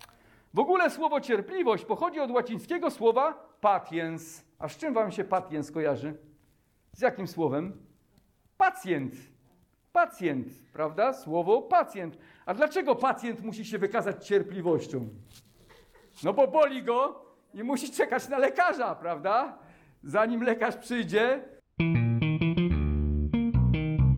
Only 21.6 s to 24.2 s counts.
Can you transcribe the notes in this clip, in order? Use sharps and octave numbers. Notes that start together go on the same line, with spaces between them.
E3
A#2
D#3
E3
F3
D2
A#3
B1
D#3
C2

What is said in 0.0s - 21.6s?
W ogóle słowo cierpliwość pochodzi od łacińskiego słowa patiens. A z czym wam się patiens kojarzy? Z jakim słowem? Pacjent. Pacjent, prawda? Słowo pacjent. A dlaczego pacjent musi się wykazać cierpliwością? No bo boli go i musi czekać na lekarza, prawda? Zanim lekarz przyjdzie,